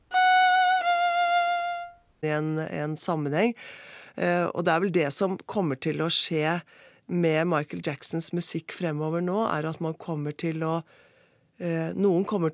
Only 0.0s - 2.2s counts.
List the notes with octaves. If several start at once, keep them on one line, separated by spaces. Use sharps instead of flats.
F#5
F5